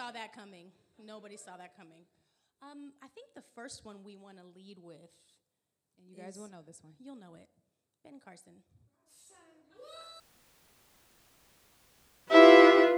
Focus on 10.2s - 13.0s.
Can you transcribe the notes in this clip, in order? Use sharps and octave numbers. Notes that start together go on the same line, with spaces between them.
E4 F4 G4 B4 E5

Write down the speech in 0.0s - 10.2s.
saw that coming. Nobody saw that coming. Um, I think the first one we want to lead with, And you guys will know this one. you'll know it Ben Carson.